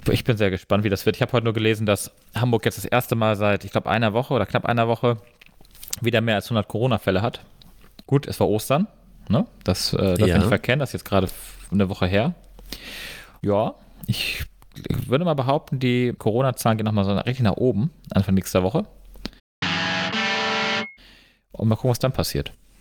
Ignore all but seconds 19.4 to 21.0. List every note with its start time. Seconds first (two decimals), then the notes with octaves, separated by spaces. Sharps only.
19.63 F#2 E3
20.13 G3 A3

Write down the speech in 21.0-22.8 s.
Und mal gucken, was dann passiert.